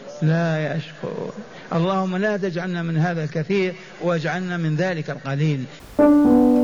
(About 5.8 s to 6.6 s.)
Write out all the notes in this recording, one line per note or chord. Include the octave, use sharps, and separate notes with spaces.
D4
B3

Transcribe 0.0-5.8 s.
لا يشكرون. اللهم لا تجعلنا من هذا الكثير واجعلنا من ذلك القليل.